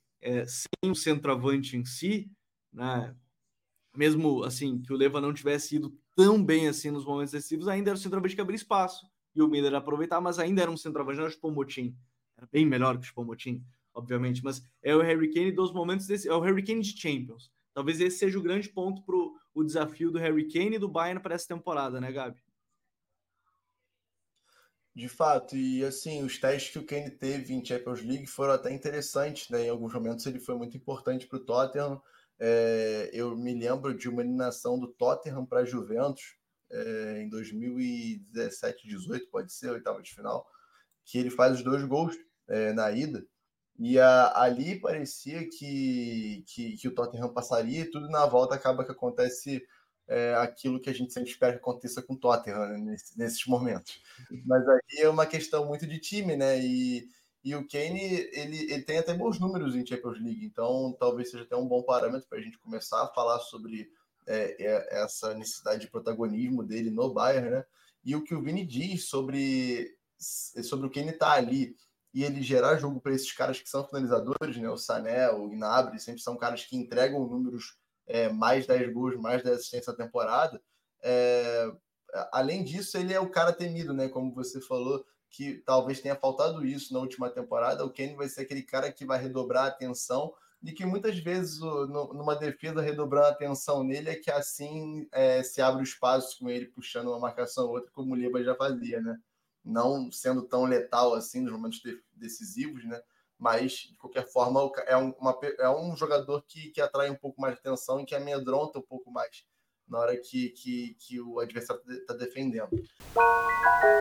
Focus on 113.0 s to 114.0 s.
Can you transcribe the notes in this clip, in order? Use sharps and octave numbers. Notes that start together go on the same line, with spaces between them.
A#4 F5 A#5 C#6 F#6 D#7
C#6 B6
F5 G5 B5 F#6 G#6
G#4 E5 G5 F#6 A#6